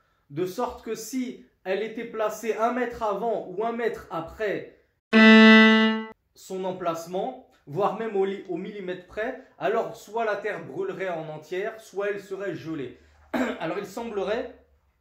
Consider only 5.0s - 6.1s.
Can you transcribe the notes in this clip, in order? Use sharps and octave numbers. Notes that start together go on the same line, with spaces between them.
A3